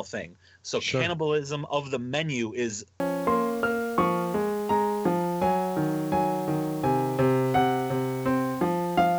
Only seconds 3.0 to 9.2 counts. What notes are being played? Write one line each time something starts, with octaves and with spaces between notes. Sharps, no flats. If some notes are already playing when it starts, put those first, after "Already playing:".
Already playing: F3 C#4
A#3 C6
A#3 F6
F3 C#6
G#3
G#3 A#5
F3
F#3 G#5
D#3
F#3 G#5
D#3
C3 G#5
C3
C3 F#5
C3
C4
F3
F3 F5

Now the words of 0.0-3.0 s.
thing? So Sure. cannibalism of the menu is